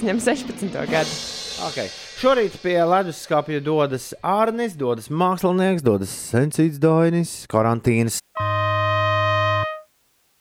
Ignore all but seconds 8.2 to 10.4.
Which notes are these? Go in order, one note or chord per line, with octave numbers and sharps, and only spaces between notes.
G#2 D#5 C6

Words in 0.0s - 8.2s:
ņemu 16. gadu. Okay. Šorīt pie leduskapja dodas Arnis, dodas mākslinieks, dodas Sencīts Dainis, karantīnas